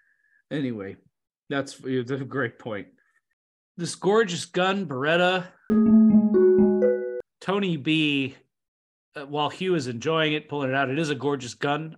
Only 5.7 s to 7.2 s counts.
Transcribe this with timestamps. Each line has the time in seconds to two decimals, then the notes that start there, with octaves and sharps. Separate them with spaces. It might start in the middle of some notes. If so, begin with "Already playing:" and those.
Already playing: A3 G#4
5.86 A3
6.10 G#3
6.34 F#4
6.58 G#3
6.82 B4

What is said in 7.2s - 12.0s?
Tony B. Uh, while Hugh is enjoying it, pulling it out, it is a gorgeous gun.